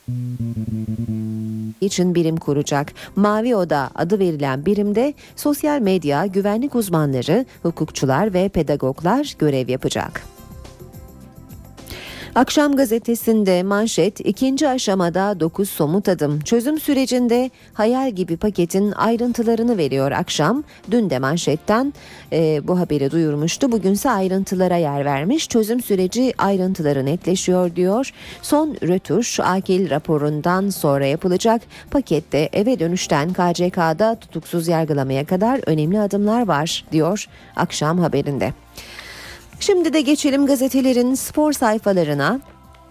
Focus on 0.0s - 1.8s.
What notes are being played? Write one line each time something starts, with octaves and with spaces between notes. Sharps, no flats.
B2
A#2
A2
A#2
A2
A2
A#2
A2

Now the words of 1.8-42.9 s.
için birim kuracak. Mavi Oda adı verilen birimde sosyal medya, güvenlik uzmanları, hukukçular ve pedagoglar görev yapacak. Akşam gazetesinde manşet ikinci aşamada 9 somut adım. Çözüm sürecinde hayal gibi paketin ayrıntılarını veriyor akşam. Dün de manşetten e, bu haberi duyurmuştu. Bugünse ayrıntılara yer vermiş. Çözüm süreci ayrıntıları netleşiyor diyor. Son rötuş akil raporundan sonra yapılacak. Pakette eve dönüşten KCK'da tutuksuz yargılamaya kadar önemli adımlar var diyor akşam haberinde. Şimdi de geçelim gazetelerin spor sayfalarına.